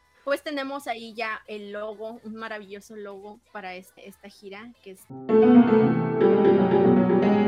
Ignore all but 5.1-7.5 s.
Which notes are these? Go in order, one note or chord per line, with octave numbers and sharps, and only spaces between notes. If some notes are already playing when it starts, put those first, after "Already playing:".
Already playing: C3
A3
B3
A#3
A3
C3 E3
G3
G#3
G3
F#3
G3
B2 F#3
F#3
G3
G#3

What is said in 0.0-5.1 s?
pues tenemos ahí ya el logo, un maravilloso logo para este, esta gira, que es